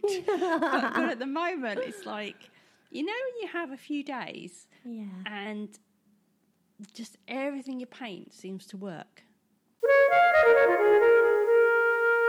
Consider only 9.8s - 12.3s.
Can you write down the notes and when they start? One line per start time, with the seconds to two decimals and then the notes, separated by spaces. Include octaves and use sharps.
9.83 A#4
9.87 C#5
10.10 F5
10.33 D#5
10.44 A#4
10.55 C#5
10.67 F4
10.78 G#4
11.00 A#4
11.23 G#4
11.46 A#4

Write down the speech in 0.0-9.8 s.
but, but at the moment, it's like, you know, when you have a few days Yeah. and just everything you paint seems to work.